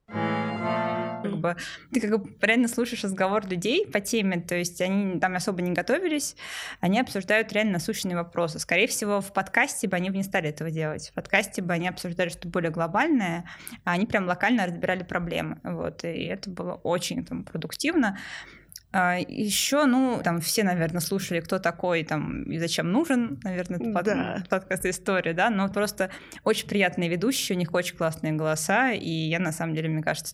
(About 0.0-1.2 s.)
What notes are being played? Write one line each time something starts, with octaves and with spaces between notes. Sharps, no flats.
A2 E3 G#3 F5
A#2 F3 A3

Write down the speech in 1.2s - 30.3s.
как бы ты как бы реально слушаешь разговор людей по теме, то есть они там особо не готовились, они обсуждают реально насущные вопросы. Скорее всего, в подкасте бы они бы не стали этого делать. В подкасте бы они обсуждали что-то более глобальное, а они прям локально разбирали проблемы. Вот, и это было очень там, продуктивно. А, Еще, ну, там все, наверное, слушали, кто такой там и зачем нужен, наверное, это да. подкаст история, да, но просто очень приятные ведущие, у них очень классные голоса, и я, на самом деле, мне кажется,